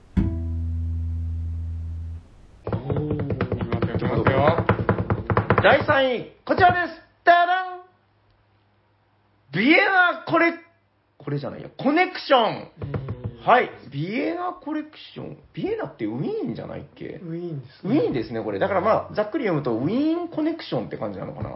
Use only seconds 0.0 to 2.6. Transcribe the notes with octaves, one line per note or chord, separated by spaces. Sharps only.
E2 E4